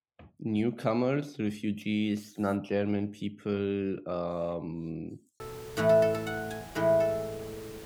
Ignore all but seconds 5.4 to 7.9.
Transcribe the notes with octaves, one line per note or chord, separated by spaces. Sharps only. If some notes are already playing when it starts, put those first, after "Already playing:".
Already playing: B2 A4
A2 E3 A3 B4
A4
A4
A4
F#5
G#5
A2 E3 G#3 B4
A4